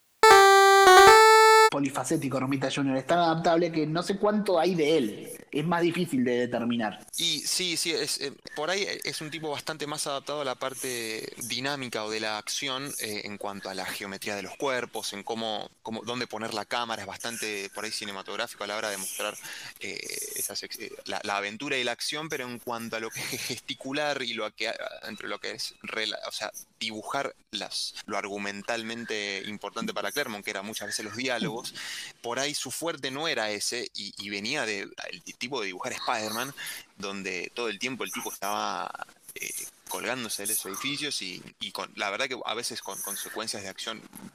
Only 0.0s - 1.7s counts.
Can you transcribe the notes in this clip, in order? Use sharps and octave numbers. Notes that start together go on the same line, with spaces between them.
A4
G4
F#4
G4
A4